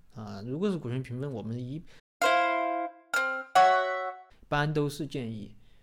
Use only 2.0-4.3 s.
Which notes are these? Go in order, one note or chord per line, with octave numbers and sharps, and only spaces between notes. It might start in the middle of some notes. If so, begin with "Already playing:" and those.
E4 C5 F5
C4 F6
F#4 C#5 E5 F#5